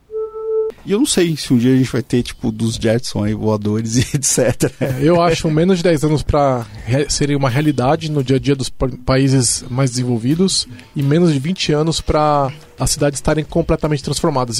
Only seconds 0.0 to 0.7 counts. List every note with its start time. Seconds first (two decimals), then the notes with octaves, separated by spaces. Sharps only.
0.11 A4
0.28 A4
0.46 A4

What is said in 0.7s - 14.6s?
E eu não sei se um dia a gente vai ter, tipo, dos Jetson aí, voadores e etc. Eu acho menos de 10 anos para serem uma realidade no dia a dia dos pa- países mais desenvolvidos e menos de 20 anos para as cidades estarem completamente transformadas.